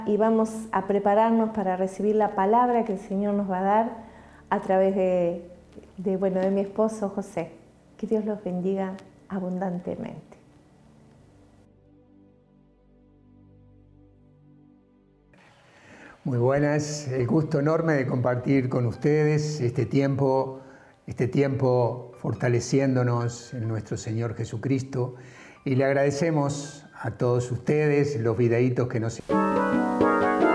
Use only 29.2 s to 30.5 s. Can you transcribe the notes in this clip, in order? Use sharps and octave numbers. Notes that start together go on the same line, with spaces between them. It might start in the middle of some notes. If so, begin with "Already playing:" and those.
G3 D#4 A4 C#5
C#4 B4
B3 D#4
D#4 G#4 A#4 C#5
G#4 C#5 F#5
D#4 E4 F#4 A4 F5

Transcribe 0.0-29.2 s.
y vamos a prepararnos para recibir la palabra que el Señor nos va a dar a través de, bueno, de mi esposo José. Que Dios los bendiga abundantemente. Muy buenas, el gusto enorme de compartir con ustedes este tiempo, este tiempo fortaleciéndonos en nuestro Señor Jesucristo y le agradecemos a todos ustedes los videitos que nos